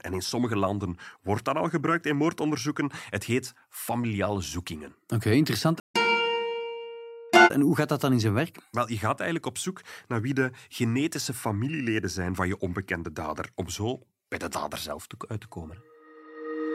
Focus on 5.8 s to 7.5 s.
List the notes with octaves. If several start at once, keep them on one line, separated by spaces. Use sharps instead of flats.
A#4
F4 A4 F5 F#5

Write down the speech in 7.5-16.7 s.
En hoe gaat dat dan in zijn werk? Wel, je gaat eigenlijk op zoek naar wie de genetische familieleden zijn van je onbekende dader, om zo bij de dader zelf te- uit te komen.